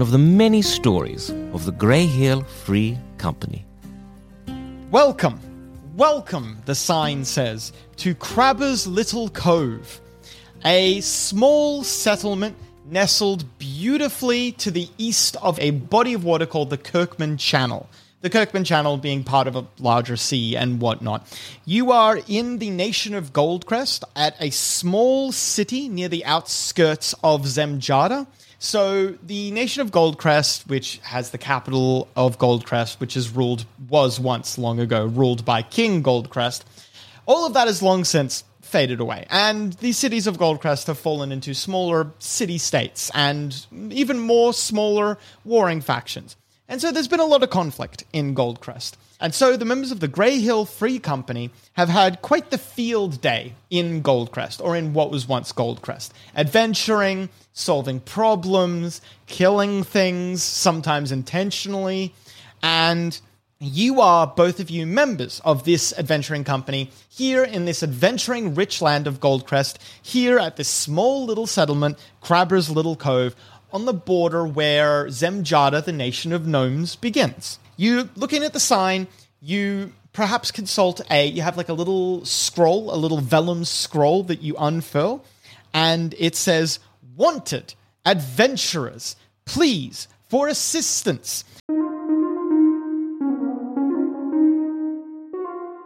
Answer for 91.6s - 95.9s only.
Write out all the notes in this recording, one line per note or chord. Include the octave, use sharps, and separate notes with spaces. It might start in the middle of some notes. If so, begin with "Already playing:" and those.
D#4
F4
D#4
F4
F4
D#4
C#4
B3
A#3
B3
C#4
F4
D#4
C#4
D#4
F#4
F4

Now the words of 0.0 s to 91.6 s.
of the many stories of the Greyhill Free Company. Welcome, welcome, the sign says, to Crabber's Little Cove, a small settlement nestled beautifully to the east of a body of water called the Kirkman Channel. The Kirkman Channel being part of a larger sea and whatnot. You are in the nation of Goldcrest at a small city near the outskirts of Zemjada. So the nation of Goldcrest, which has the capital of Goldcrest, which is ruled was once long ago ruled by King Goldcrest, all of that has long since faded away. And the cities of Goldcrest have fallen into smaller city states and even more smaller warring factions. And so there's been a lot of conflict in Goldcrest. And so the members of the Greyhill Free Company have had quite the field day in Goldcrest, or in what was once Goldcrest. Adventuring, solving problems, killing things, sometimes intentionally. And you are, both of you, members of this adventuring company here in this adventuring rich land of Goldcrest, here at this small little settlement, Crabber's Little Cove, on the border where Zemjada, the nation of gnomes, begins. You looking at the sign, you perhaps consult a you have like a little scroll, a little vellum scroll that you unfurl, and it says wanted adventurers, please for assistance